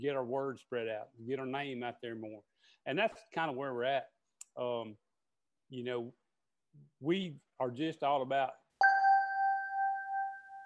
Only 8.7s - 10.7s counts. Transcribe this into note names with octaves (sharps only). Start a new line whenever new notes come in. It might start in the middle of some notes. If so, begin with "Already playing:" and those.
G5 G6